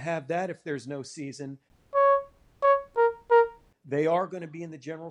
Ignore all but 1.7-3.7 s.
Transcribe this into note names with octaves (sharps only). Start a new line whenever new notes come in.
C#5
C#5
A#4
A#4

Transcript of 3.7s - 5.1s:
They are going to be in the general